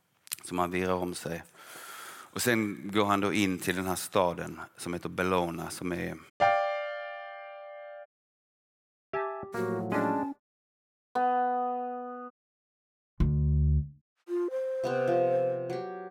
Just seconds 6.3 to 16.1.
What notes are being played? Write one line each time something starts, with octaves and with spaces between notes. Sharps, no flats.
D5 F5 G5
G4 E5 G#5 A5
A2 F3 F#3 A#3 F#4
G#3 C#4 D4 A5
B3
D2
F4
C5
C3 B3 C4
F3
F#3 G4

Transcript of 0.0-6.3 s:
som han virrar om sig. Och sen går han då in till den här staden som heter Bellona som, är,